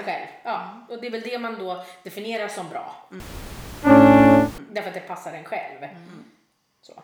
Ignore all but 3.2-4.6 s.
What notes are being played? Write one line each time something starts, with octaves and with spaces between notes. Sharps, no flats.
A2 C#4 D4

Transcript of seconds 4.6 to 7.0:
Därför att det passar en själv. Så.